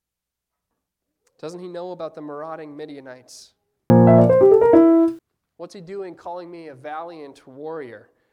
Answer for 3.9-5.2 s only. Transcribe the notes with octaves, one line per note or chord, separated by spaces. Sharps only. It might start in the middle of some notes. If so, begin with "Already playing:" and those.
Already playing: A#2 F3
E5
D5
C5
G4
A4
A#4
E4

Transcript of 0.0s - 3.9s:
Doesn't he know about the marauding Midianites?